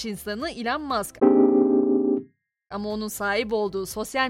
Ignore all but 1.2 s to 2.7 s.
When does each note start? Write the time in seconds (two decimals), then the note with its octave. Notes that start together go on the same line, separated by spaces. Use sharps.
1.21 A#3 C4 D4 D#4 G4 G#4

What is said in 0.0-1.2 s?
insanı Elon Musk